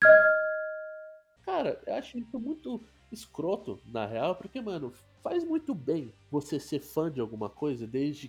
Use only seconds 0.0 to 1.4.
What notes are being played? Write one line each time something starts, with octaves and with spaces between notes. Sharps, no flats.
D#5 F6 G#6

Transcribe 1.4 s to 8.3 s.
Cara, eu acho isso muito escroto, na real, porque, mano, faz muito bem você ser fã de alguma coisa, desde